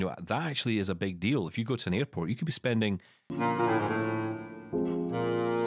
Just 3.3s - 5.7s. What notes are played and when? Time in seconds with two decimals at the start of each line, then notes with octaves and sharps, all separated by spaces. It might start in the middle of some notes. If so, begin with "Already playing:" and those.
Already playing: D3 F3 A#3 C#4 F4
3.38 A#2
3.57 A#2
3.68 A2
3.79 G#2
3.89 A2
4.73 F3 G#3 C4
5.12 A#2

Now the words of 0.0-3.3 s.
know that actually is a big deal. If you go to an airport, you could be spending